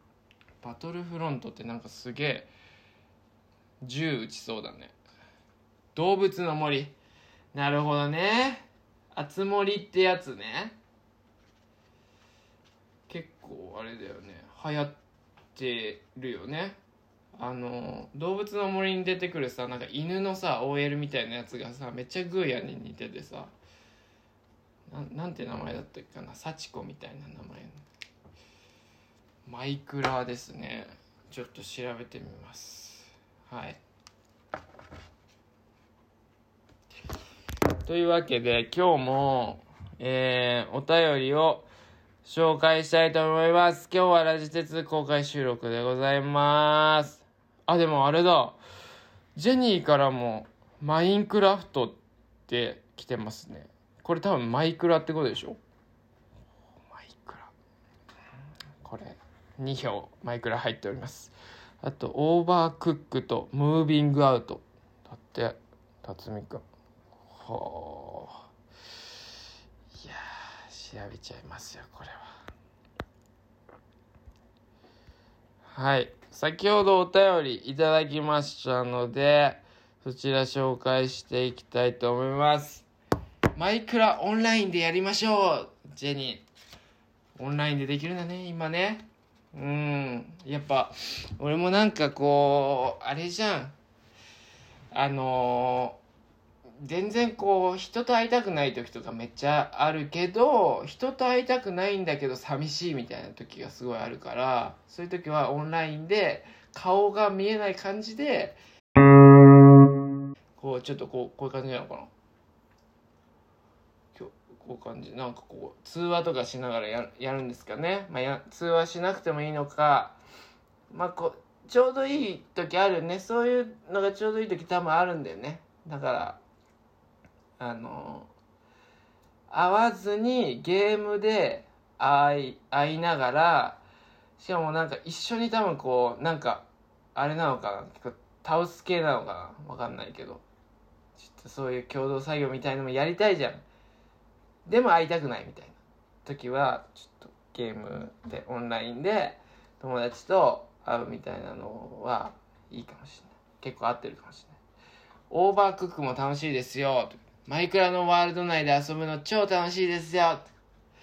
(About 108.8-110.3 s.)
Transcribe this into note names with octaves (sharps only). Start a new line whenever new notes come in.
C#3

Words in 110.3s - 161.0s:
こう、ちょっとこう、こういう感じなのかな？今日、こういう感じ。なんかこう、通話とかしながらややるんですかね？まあや、通話しなくてもいいのか、まあこ、ちょうどいい時あるね。そういうのがちょうどいい時多分あるんだよね。だから、あの、会わずにゲームで会い、会いながら、しかもなんか一緒に多分こう、なんか、あれなのかな結構倒す系なのかなわかんないけど。ちょっとそういう共同作業みたいのもやりたいじゃん。でも会いたくないみたいな時は、ちょっとゲームでオンラインで友達と会うみたいなのはいいかもしれない。結構合ってるかもしれない。オーバークックも楽しいですよ。マイクラのワールド内で遊ぶの超楽しいですよ。